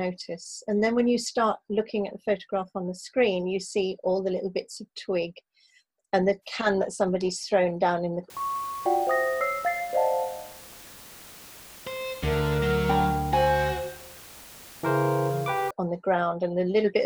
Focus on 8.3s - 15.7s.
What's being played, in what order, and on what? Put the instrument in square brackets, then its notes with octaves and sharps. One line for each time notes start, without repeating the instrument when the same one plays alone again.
[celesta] C#6
F4 F#4 D5 F#5 G5
C5 E5 D#6 A#6
C#5 E6 C7
F5 A6 C7
C5 D5 D#5 F5 F#5 A5
[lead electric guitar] C5
[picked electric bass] D2 [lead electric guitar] D3 [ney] A#4
[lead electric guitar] F#3
[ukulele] D4 G5 B5
[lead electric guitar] F#4 [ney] C5 [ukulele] G#5
[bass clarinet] C#3 [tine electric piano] E3 A#4 C5
[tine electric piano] G4 B4 D6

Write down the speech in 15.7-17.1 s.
on the ground and a little bit